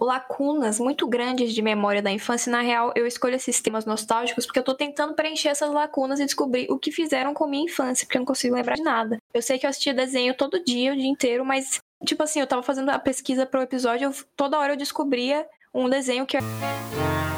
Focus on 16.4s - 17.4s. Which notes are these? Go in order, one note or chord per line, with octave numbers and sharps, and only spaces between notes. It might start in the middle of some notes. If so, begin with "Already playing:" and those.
Already playing: A2
C#4 F4
F2 C3 D#3 F4 A4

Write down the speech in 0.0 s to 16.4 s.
lacunas muito grandes de memória da infância. E, na real, eu escolho esses temas nostálgicos porque eu tô tentando preencher essas lacunas e descobrir o que fizeram com minha infância, porque eu não consigo lembrar de nada. Eu sei que eu assistia desenho todo dia, o dia inteiro, mas tipo assim, eu tava fazendo a pesquisa pro episódio, eu- toda hora eu descobria um desenho que eu